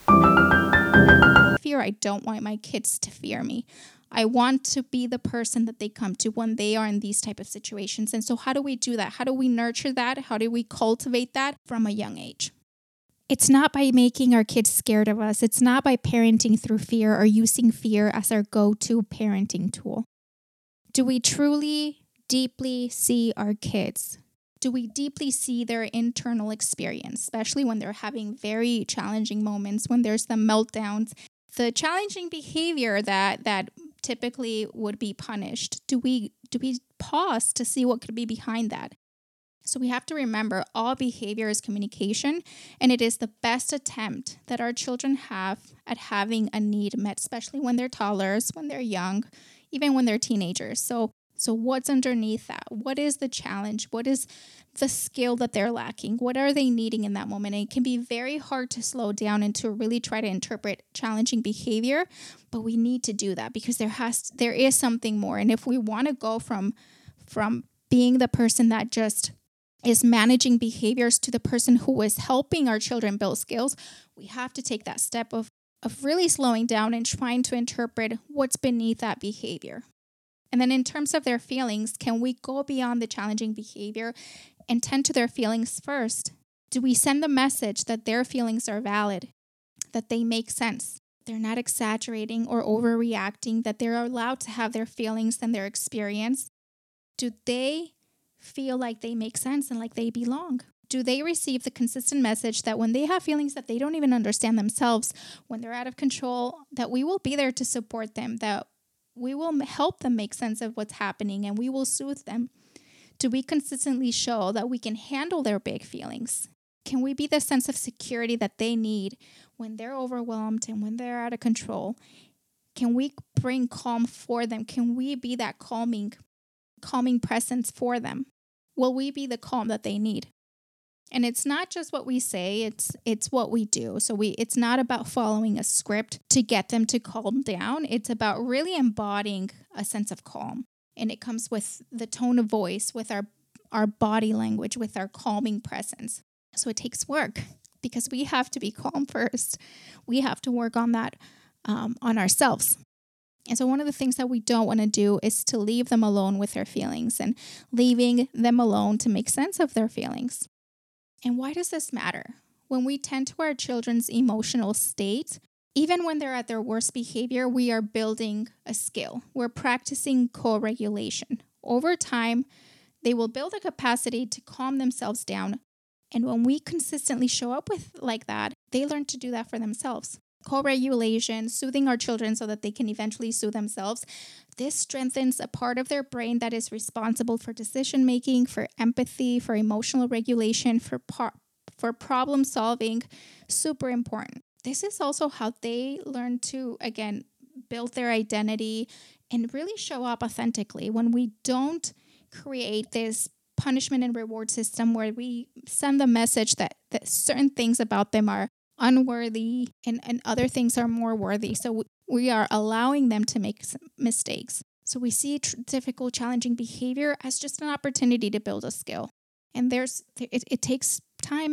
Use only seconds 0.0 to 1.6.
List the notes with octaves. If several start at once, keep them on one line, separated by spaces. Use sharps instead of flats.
F2 E3 G3 D6
E6
F6
G6
A6
E2 C3 G3 G6
G6
F6
F6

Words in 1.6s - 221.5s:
fear. I don't want my kids to fear me. I want to be the person that they come to when they are in these type of situations. And so how do we do that? How do we nurture that? How do we cultivate that from a young age? It's not by making our kids scared of us. It's not by parenting through fear or using fear as our go-to parenting tool. Do we truly deeply see our kids do we deeply see their internal experience, especially when they're having very challenging moments, when there's the meltdowns, the challenging behavior that that typically would be punished? Do we do we pause to see what could be behind that? So we have to remember all behavior is communication, and it is the best attempt that our children have at having a need met, especially when they're toddlers, when they're young, even when they're teenagers. So so, what's underneath that? What is the challenge? What is the skill that they're lacking? What are they needing in that moment? And it can be very hard to slow down and to really try to interpret challenging behavior, but we need to do that because there has there is something more. And if we want to go from from being the person that just is managing behaviors to the person who is helping our children build skills, we have to take that step of of really slowing down and trying to interpret what's beneath that behavior. And then, in terms of their feelings, can we go beyond the challenging behavior and tend to their feelings first? Do we send the message that their feelings are valid, that they make sense, they're not exaggerating or overreacting, that they're allowed to have their feelings and their experience? Do they feel like they make sense and like they belong? Do they receive the consistent message that when they have feelings that they don't even understand themselves, when they're out of control, that we will be there to support them, that we will help them make sense of what's happening and we will soothe them. Do we consistently show that we can handle their big feelings? Can we be the sense of security that they need when they're overwhelmed and when they're out of control? Can we bring calm for them? Can we be that calming calming presence for them? Will we be the calm that they need? And it's not just what we say it's it's what we do. So we it's not about following a script to get them to calm down. It's about really embodying a sense of calm. And it comes with the tone of voice with our our body language with our calming presence. So it takes work because we have to be calm first. We have to work on that um, on ourselves. And so, one of the things that we don't want to do is to leave them alone with their feelings and leaving them alone to make sense of their feelings. And why does this matter? When we tend to our children's emotional state, even when they're at their worst behavior, we are building a skill. We're practicing co regulation. Over time, they will build a capacity to calm themselves down. And when we consistently show up with like that, they learn to do that for themselves. Co regulation, soothing our children so that they can eventually soothe themselves, this strengthens a part of their brain that is responsible for decision making, for empathy, for emotional regulation, for par- for problem solving. Super important. This is also how they learn to again build their identity and really show up authentically. When we don't create this punishment and reward system where we send the message that, that certain things about them are unworthy and, and other things are more worthy. So we are allowing them to make mistakes. So we see tr- difficult, challenging behavior as just an opportunity to build a skill. And there's it, it takes time